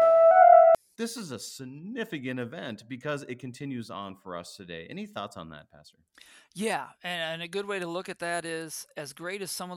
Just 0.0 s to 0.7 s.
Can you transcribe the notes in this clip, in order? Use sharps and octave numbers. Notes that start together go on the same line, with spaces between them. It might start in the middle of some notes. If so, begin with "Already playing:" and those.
Already playing: E5
F#5
F5
E5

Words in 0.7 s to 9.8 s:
this is a significant event because it continues on for us today. Any thoughts on that, Pastor? Yeah, and, a good way to look at that is as great as some of